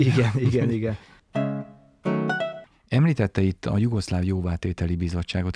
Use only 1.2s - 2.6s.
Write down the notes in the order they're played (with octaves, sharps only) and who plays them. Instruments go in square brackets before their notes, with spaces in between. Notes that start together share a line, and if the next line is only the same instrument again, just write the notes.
[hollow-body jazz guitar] C#3 G#3 C#4 E5
D#3 F#3 A3 C#4
F#5
E5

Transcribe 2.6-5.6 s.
Említette itt a Jugoszláv Jóvátételi Bizottságot.